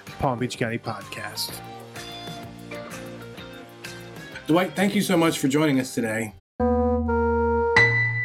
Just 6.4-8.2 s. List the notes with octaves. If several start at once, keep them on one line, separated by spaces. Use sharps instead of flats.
D#2 A#3 B3
A#4
A#2 B6